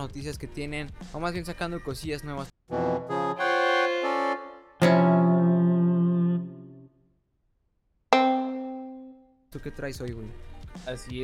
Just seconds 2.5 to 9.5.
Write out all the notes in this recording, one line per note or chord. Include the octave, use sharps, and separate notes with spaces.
F2 B2 E3
C#3 F3 G#4
F4 C5 C#5 F#5 G5
C#4 A4 D5
C3 F3 C#4 E4
C4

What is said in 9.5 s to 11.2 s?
¿Tú qué traes hoy, güey? Así